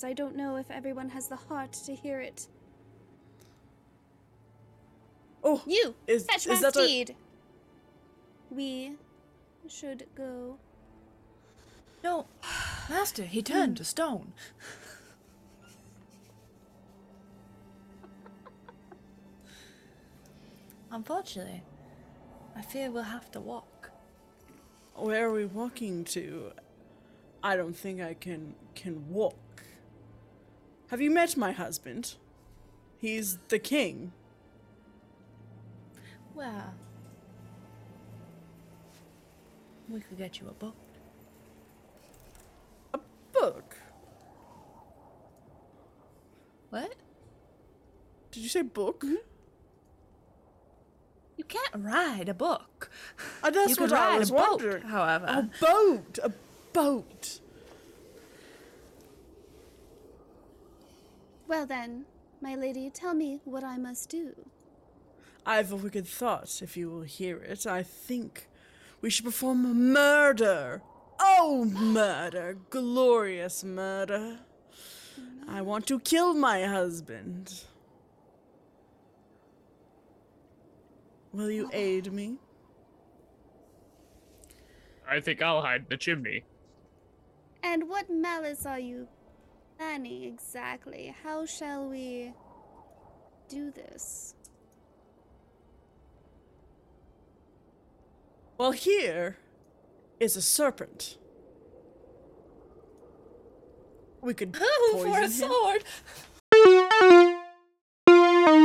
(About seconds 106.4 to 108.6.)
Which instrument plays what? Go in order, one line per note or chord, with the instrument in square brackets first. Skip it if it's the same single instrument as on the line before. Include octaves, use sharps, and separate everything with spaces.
[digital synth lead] A4
F#4
A4
F#4
F4
F4
D#4